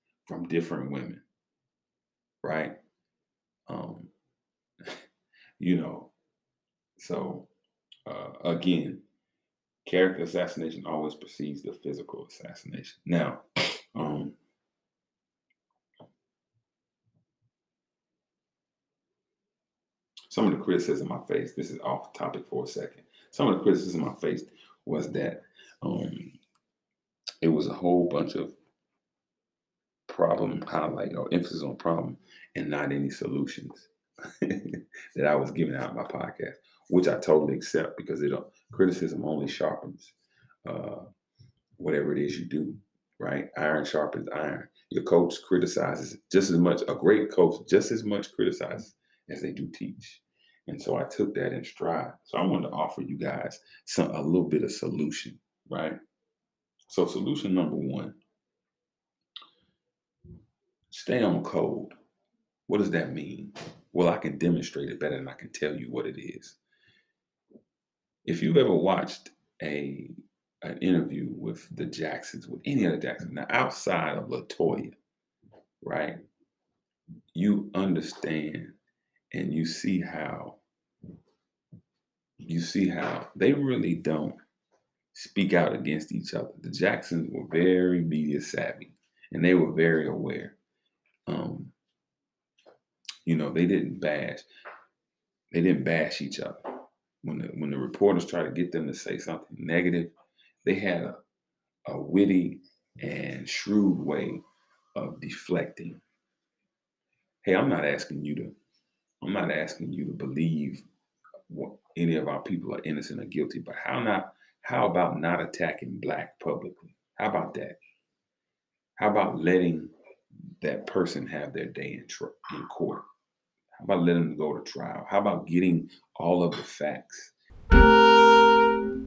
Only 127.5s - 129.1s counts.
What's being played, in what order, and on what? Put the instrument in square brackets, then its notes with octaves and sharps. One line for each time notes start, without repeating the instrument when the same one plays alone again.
[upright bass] A3 [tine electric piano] C4 G4 F#6 [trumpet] A#4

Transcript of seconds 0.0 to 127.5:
from different women, right? Um, you know, so uh, again, character assassination always precedes the physical assassination. Now, um, some of the criticism I faced, this is off topic for a second. Some of the criticism I faced was that um, it was a whole bunch of problem highlight or emphasis on problem and not any solutions that I was giving out my podcast, which I totally accept because it uh, criticism only sharpens uh, whatever it is you do. Right, iron sharpens iron. Your coach criticizes just as much. A great coach just as much criticizes as they do teach. And so I took that in stride. So I wanted to offer you guys some a little bit of solution, right? So solution number one Stay on code. What does that mean? Well, I can demonstrate it better than I can tell you what it is. If you've ever watched a an interview with the Jacksons, with any of the Jacksons, now outside of Latoya, right? You understand and you see how you see how they really don't speak out against each other. The Jacksons were very media savvy and they were very aware um, you know, they didn't bash, they didn't bash each other. When the when the reporters tried to get them to say something negative, they had a, a witty and shrewd way of deflecting. Hey, I'm not asking you to, I'm not asking you to believe what any of our people are innocent or guilty, but how not how about not attacking black publicly? How about that? How about letting that person have their day in, tr- in court? How about letting them go to trial? How about getting all of the facts